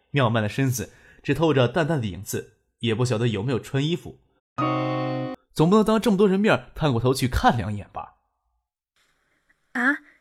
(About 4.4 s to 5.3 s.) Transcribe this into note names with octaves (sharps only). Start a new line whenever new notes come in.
C3 C4 D#4 F#4 C#5 D#6